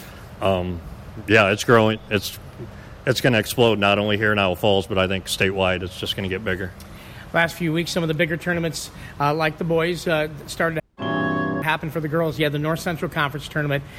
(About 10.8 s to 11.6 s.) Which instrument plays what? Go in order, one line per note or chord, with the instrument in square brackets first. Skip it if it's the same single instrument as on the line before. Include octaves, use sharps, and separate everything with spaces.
[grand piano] E1 A#2 G7 [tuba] G2 [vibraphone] C4 [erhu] C#5